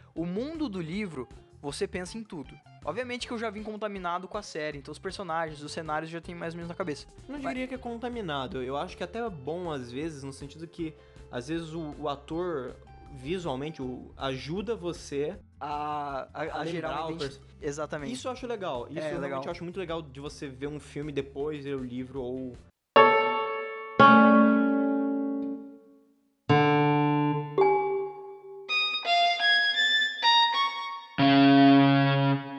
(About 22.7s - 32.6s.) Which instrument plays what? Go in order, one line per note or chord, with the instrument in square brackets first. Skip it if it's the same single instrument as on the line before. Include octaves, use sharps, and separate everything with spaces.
[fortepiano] A4 C#5
[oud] G3 A3 [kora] C#4
[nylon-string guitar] D3
[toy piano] G4 G#5
[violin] D#6
F5
G#6
A6
A#5
C#6
[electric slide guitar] C#3 C#4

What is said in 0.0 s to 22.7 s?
o mundo do livro, você pensa em tudo. Obviamente que eu já vim contaminado com a série, então os personagens, os cenários já tem mais ou menos na cabeça. Não diria que é contaminado. Eu acho que até é bom às vezes, no sentido que às vezes o, o ator visualmente o- ajuda você. A, a, a A gerar uma o Exatamente. Isso eu acho legal. Isso É, eu legal. eu acho muito legal de você ver um filme depois ler o livro ou